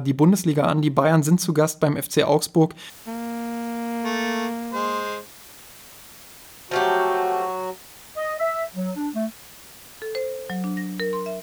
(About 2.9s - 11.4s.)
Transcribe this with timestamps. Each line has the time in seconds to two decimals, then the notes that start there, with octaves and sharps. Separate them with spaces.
3.07 A#3
4.04 A3
4.73 G#3 C5
6.71 F3 F#3 A3 F#4 G4
8.17 D#5
8.39 E5
8.75 F#3
8.95 D4
9.14 A3
10.02 A4
10.15 C5
10.50 F#3
10.64 D4
10.77 A#6
11.00 A#4
11.13 C6
11.26 E5